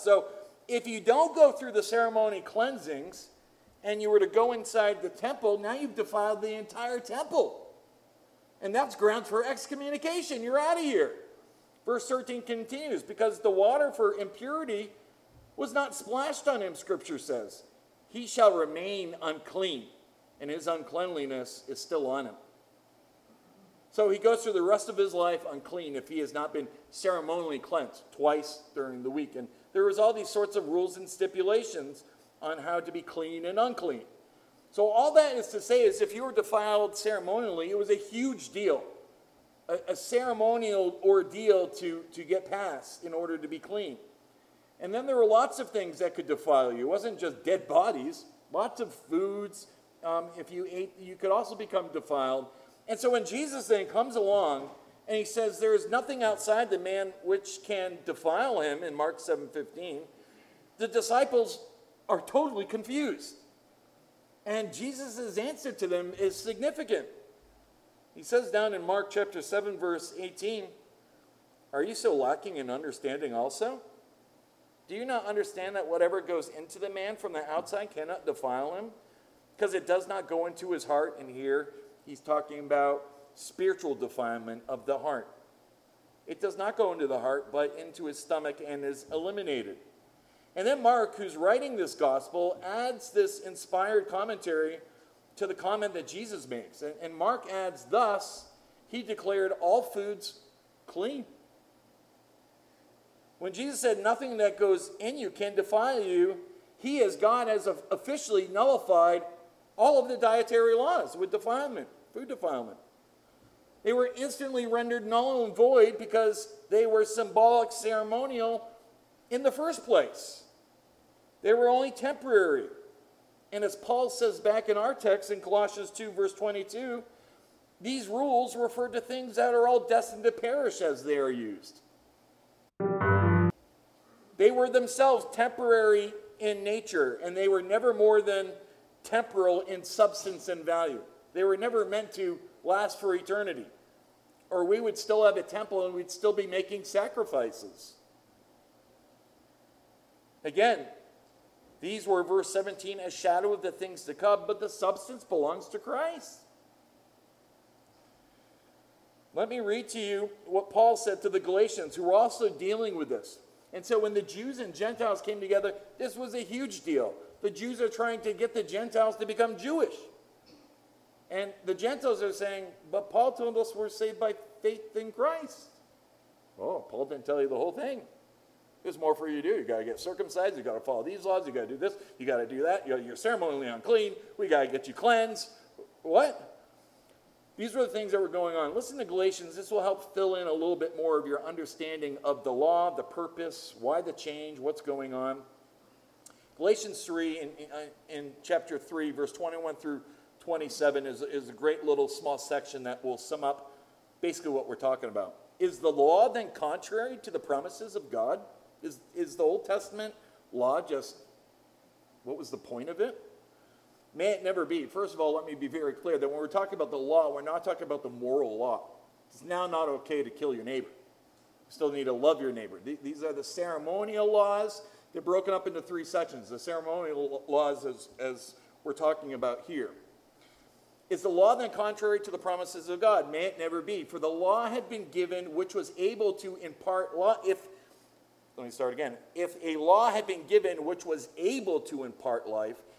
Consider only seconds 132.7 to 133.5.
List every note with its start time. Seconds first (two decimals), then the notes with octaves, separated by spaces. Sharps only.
132.80 G3
133.01 G2
133.22 F3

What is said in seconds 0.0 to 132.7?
So, if you don't go through the ceremony cleansings and you were to go inside the temple, now you've defiled the entire temple. And that's grounds for excommunication. You're out of here. Verse 13 continues because the water for impurity was not splashed on him, Scripture says. He shall remain unclean, and his uncleanliness is still on him. So he goes through the rest of his life unclean if he has not been ceremonially cleansed twice during the week. And there was all these sorts of rules and stipulations on how to be clean and unclean. So all that is to say is if you were defiled ceremonially, it was a huge deal. A, a ceremonial ordeal to, to get past in order to be clean. And then there were lots of things that could defile you. It wasn't just dead bodies, lots of foods. Um, if you ate, you could also become defiled. And so when Jesus then comes along and he says there is nothing outside the man which can defile him in Mark 7:15, the disciples are totally confused. And Jesus' answer to them is significant. He says down in Mark chapter 7 verse 18, "Are you so lacking in understanding also? Do you not understand that whatever goes into the man from the outside cannot defile him, because it does not go into his heart and here he's talking about spiritual defilement of the heart. It does not go into the heart, but into his stomach and is eliminated. And then Mark, who's writing this gospel, adds this inspired commentary to the comment that Jesus makes. And, Mark adds, Thus, he declared all foods clean. When Jesus said, Nothing that goes in you can defile you, he, as God, has officially nullified all of the dietary laws with defilement food defilement. They were instantly rendered null and void because they were symbolic, ceremonial in the first place. They were only temporary. And as Paul says back in our text in Colossians 2, verse 22, these rules refer to things that are all destined to perish as they are used.